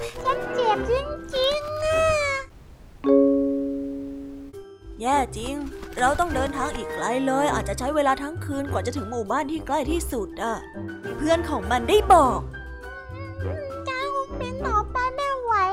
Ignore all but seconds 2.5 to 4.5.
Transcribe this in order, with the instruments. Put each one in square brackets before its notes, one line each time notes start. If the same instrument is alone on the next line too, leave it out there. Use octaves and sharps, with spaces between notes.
[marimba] C#4 G#4 C#5